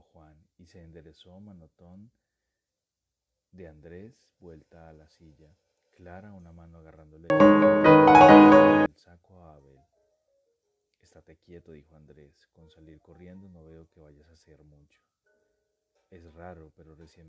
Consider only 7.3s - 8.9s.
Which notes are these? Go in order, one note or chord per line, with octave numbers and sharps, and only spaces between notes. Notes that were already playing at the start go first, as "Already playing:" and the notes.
Already playing: D#3 C#5
G#3 D#4 C#5
C#5
D#3 B4 D#5
F#5
G#5
C#5 F#5
G#3 D#4 B4 D#5
C#5